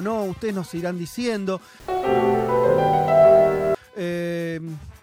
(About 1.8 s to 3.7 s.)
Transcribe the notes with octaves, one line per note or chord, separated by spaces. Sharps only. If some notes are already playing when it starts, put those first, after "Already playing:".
F#4
B2 A3 C4 G4
F#4
G4
A4
B4
G2 D#3 G3 B3 C5
G5
F#5
E5
D#2 D#3 G3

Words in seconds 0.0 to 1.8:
no, ustedes nos irán diciendo.